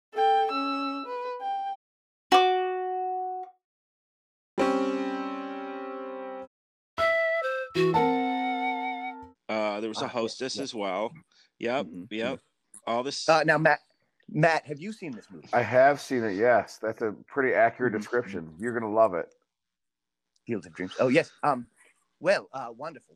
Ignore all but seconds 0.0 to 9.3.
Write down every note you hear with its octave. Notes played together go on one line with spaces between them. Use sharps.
A4 G5
C#4 E6
B4
G5
F#4 D6
G3 C4 C#4
E5 E6
C5
E3 F#4
C4 A#4 F#5 A5